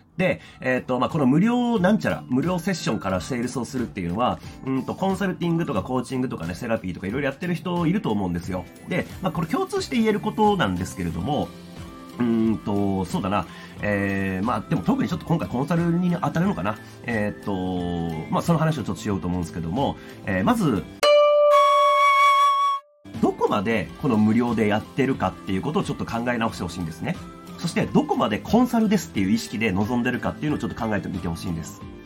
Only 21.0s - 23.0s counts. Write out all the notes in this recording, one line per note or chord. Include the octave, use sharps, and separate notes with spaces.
D5
C#6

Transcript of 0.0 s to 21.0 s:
で、えっ、ー、と、まあ、この無料なんちゃら、無料セッションからセールスをするっていうのは、うんと、コンサルティングとかコーチングとかね、セラピーとかいろいろやってる人いると思うんですよ。で、まあ、これ共通して言えることなんですけれども、うんと、そうだな。えー、まあ、でも特にちょっと今回コンサルに当たるのかな。えー、っと、まあ、その話をちょっとしようと思うんですけども、えー、まず、